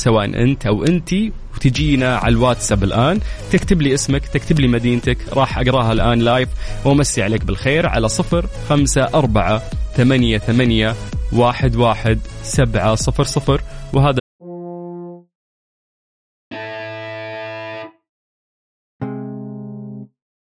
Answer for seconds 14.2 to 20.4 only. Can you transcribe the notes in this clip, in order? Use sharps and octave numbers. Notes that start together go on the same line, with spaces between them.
F3
E4 A4
C3 G#3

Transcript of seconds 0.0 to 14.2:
سواء أنت أو أنتي. وتجينا على الواتساب الآن. تكتب لي اسمك تكتب لي مدينتك راح أقراها الآن live وأمسي عليك بالخير على صفر خمسة أربعة ثمانية ثمانية واحد واحد سبعة صفر صفر. وهذا